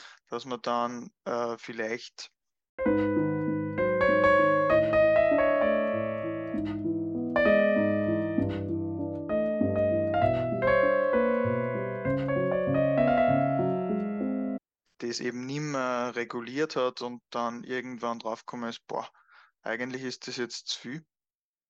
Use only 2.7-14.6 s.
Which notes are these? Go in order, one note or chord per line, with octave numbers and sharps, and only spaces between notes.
C5
G#2 B4
D#3
G#2
F#3 C5
C#5
G#2
C#5
D#3
A2 D#5
D#5
E3
E5
D4
C#5
A3 D5
A2
E3
G#2
E3
B3
D5
G#3 D#5
G#2
E3
G2
E3
D4
A3 D#5
G2
D#5
E3
F5
B2 E5
G3
C5
C#5
D4
A#3 B4
B2
G3
C#3 C5
C#5
F#3
D5
C#3
D#5
B3 E5
F5
E5
C#3
F#3
G#3
C4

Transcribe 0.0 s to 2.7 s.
dass man dann äh, vielleicht